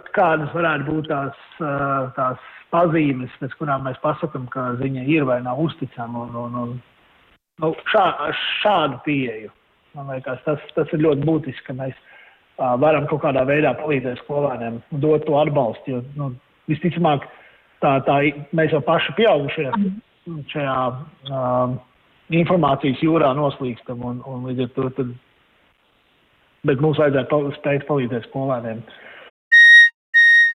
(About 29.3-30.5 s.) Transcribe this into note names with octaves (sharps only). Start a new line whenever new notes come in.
A#6
A#6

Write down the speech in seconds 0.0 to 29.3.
kādas varētu būt tās, uh, tās pazīmes, pēc kurām mēs pasakam, ka ziņa ir vai nav uzticama. Un, un, un, nu, šā, šādu pieeju. Man liekas, tas, tas ir ļoti būtiski, ka mēs varam kaut kādā veidā palīdzēt skolēniem, dot to atbalstu. Jo, nu, visticamāk, tā, tā mēs jau paši pieaugušie šajā um, informācijas jūrā noslīkstam, un, un līdz ar to tad, bet mums vajadzētu spēt palīdzēt skolēniem.